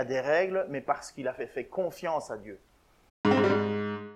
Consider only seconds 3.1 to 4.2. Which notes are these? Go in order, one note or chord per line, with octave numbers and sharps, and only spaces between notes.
G#2
C4
G#2
G3
G#2